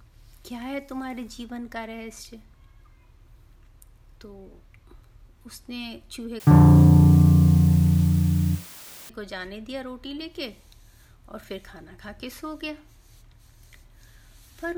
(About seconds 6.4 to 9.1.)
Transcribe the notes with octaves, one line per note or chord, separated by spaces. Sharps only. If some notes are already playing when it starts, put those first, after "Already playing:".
F2 D3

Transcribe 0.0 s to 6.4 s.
क्या है तुम्हारे जीवन का रहस्य। तो उसने चूहे